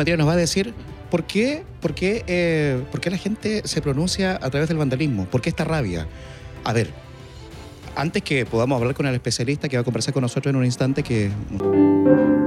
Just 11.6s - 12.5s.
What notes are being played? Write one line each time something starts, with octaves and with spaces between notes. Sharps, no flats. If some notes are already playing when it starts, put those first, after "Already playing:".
Already playing: G2 E3 G4
D4
D2 D3 C4
D4